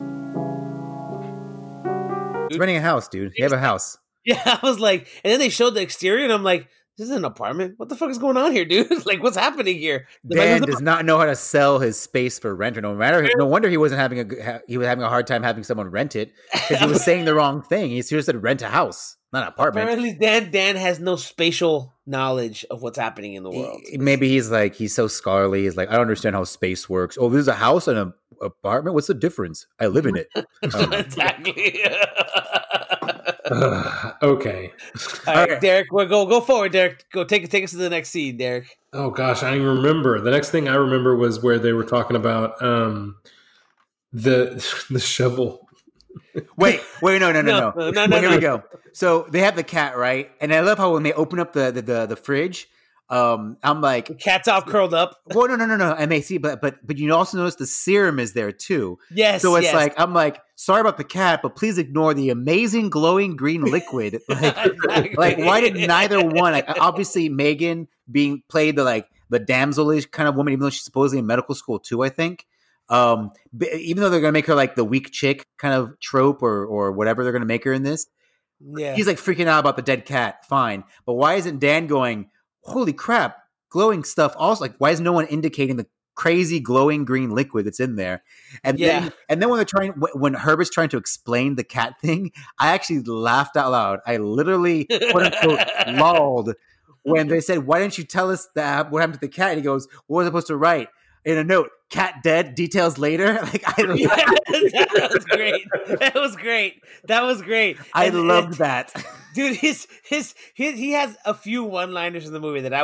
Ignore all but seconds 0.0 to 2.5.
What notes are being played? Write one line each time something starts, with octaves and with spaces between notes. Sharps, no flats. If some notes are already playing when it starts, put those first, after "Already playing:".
Already playing: C#3 E3 G3 C#4
C#3 E3 G3
C#3 G3
C#3 G3 F#4
G4
A#4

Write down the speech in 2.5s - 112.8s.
It's renting a house, dude. You have a house. yeah, I was like, and then they showed the exterior, and I'm like, this is an apartment. What the fuck is going on here, dude? like, what's happening here? Dan does not know how to sell his space for rent, or no matter. No wonder he wasn't having a ha- he was having a hard time having someone rent it because he was saying the wrong thing. He should said rent a house, not an apartment. Apparently, Dan Dan has no spatial knowledge of what's happening in the world. He- Maybe he's like he's so scholarly. He's like, I don't understand how space works. Oh, this is a house and an apartment. What's the difference? I live in it. Um, exactly. okay. All right, Okay. Derek, we'll go go forward, Derek. Go take take us to the next scene, Derek. Oh gosh, I remember. The next thing I remember was where they were talking about um, the the shovel. Wait, wait, no, no, no, no. No, no, Wait, no, here no. we go. So they have the cat, right? And I love how when they open up the the, the, the fridge, um, I'm like, Cat's all curled up. well, no, no, no, no. And they see, but but but you also notice the serum is there too. Yes. So it's yes. like I'm like, sorry about the cat, but please ignore the amazing glowing green liquid. Like, Exactly. like why did neither one? Like obviously Megan being played the like the damselish kind of woman, even though she's supposedly in medical school too. I think. Um, even though they're gonna make her like the weak chick kind of trope or or whatever they're gonna make her in this, Yeah. he's like freaking out about the dead cat. Fine, but why isn't Dan going? Holy crap! Glowing stuff. Also, like why is no one indicating the crazy glowing green liquid that's in there? And Yeah. then and then when they're trying wh- when Herbert's trying to explain the cat thing, I actually laughed out loud. I literally quote unquote lolled when they said, "Why didn't you tell us that what happened to the cat?" And he goes, "What was I supposed to write in a note? Cat dead. Details later." Like I, that was great. That was great. That was great. I And- loved that. Dude his, his his he has a few one liners in the movie that i